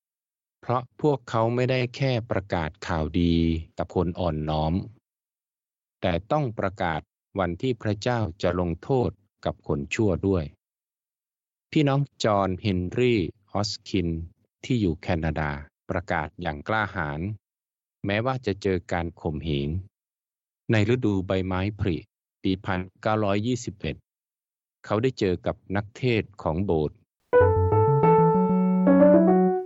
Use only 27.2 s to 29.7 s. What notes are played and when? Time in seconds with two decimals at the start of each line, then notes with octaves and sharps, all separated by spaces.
27.33 B4
27.40 F#2 A4
27.56 F#2
27.72 G#2 A4
27.87 C#3
28.03 E3 A4
28.18 E3
28.34 F#3
28.49 F#3
28.87 C#4
29.00 D4
29.14 E4
29.27 F#4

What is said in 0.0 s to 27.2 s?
เพราะพวกเขาไม่ได้แค่ประกาศข่าวดีกับคนอ่อนน้อมแต่ต้องประกาศวันที่พระเจ้าจะลงโทษกับคนชั่วด้วยพี่น้องจอห์นเฮนรี่ฮอสคินที่อยู่แคนาดาประกาศอย่างกล้าหาญแม้ว่าจะเจอการข่มเหงในฤดูใบไม้ผลิปี 1921 เขาได้เจอกับนักเทศของโบสถ์